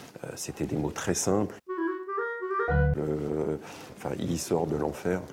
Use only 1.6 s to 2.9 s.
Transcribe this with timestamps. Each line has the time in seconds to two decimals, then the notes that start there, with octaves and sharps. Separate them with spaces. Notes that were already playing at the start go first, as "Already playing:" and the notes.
1.69 F#4
1.78 E4
1.88 F#4
2.07 G4
2.18 A#4
2.41 F#4
2.50 G4
2.60 A#4
2.68 D2 D3 F#3 B4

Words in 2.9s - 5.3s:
Euh, enfin, il sort de l'enfer.